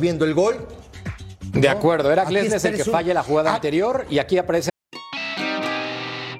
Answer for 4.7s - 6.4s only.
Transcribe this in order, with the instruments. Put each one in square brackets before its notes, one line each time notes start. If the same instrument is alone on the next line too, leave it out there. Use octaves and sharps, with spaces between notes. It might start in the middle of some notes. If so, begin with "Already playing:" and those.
[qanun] A#5 C#6
[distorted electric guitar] C#4 E5
[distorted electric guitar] G3 [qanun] C4 D#4 F#5
[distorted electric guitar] B2 G4 [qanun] A#4 G#5